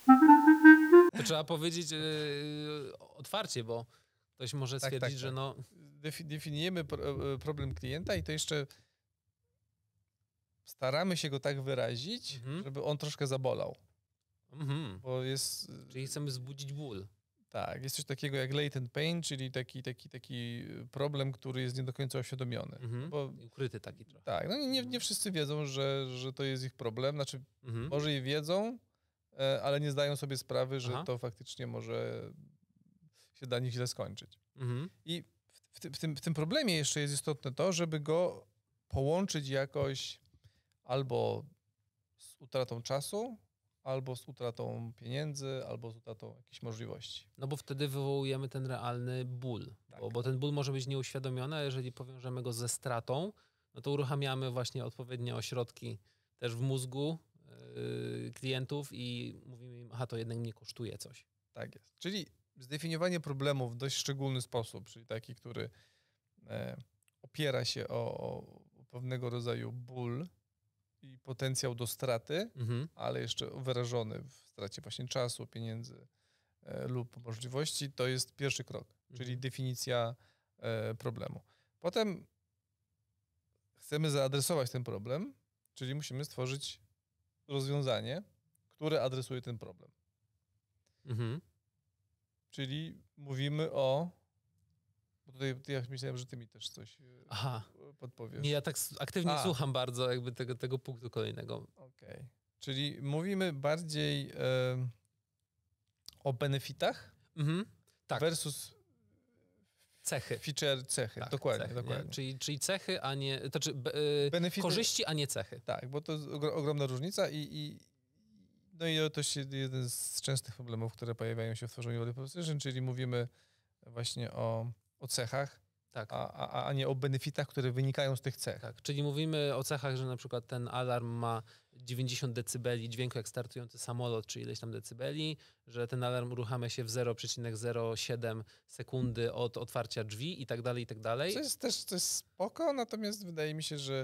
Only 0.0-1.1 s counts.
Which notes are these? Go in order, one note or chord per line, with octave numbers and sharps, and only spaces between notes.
C4
D#4
D4
D#4
D#4
F4